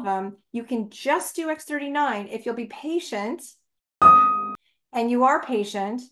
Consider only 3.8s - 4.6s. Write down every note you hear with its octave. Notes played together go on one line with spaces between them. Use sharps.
D#6